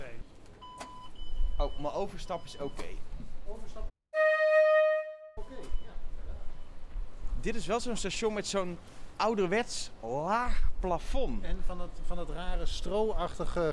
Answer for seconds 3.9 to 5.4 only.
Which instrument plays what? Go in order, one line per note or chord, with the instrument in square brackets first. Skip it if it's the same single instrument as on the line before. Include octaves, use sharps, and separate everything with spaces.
[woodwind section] D#5